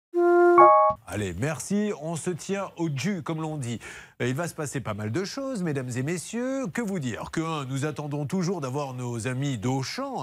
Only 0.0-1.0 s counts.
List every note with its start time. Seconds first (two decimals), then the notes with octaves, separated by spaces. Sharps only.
0.14 F4
0.58 D#5 G#5 C#6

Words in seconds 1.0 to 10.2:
Allez, merci. On se tient au jus, comme l'on dit. Il va se passer pas mal de choses, mesdames et messieurs. Que vous dire? Que un, nous attendons toujours d'avoir nos amis d'Auchan.